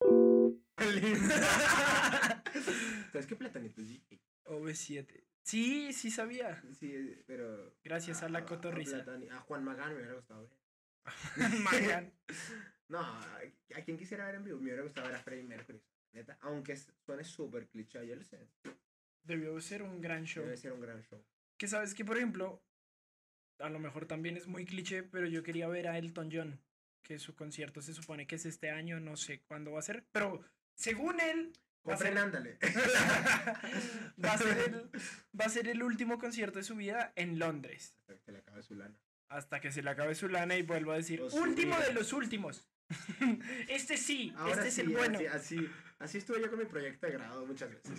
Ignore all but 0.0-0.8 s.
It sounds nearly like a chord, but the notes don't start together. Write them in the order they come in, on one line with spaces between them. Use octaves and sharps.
B4 G4 F4 A#3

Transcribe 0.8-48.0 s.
Kalimba. ¿Sabes qué platanito es DJ? OV7. Sí, sí sabía. Sí, pero. Gracias a la cotorriza. A Juan Magán me hubiera gustado ver. Magan. No, a quien quisiera ver en vivo, me hubiera gustado ver a Freddie Mercury. Neta, aunque suene súper cliché, yo lo sé. Debió ser un gran show. Debe ser un gran show. Que sabes que, por ejemplo, a lo mejor también es muy cliché, pero yo quería ver a Elton John, que su concierto se supone que es este año, no sé cuándo va a ser, pero según él, va Compren, ser, ándale. va a ser el, va a ser el último concierto de su vida en Londres, Hasta que se le acabe su lana. hasta que se le acabe su lana y vuelva a decir, su último vida". de los últimos. este sí, Ahora este sí, es el bueno. así, así, así estuve yo con mi proyecto de grado muchas veces.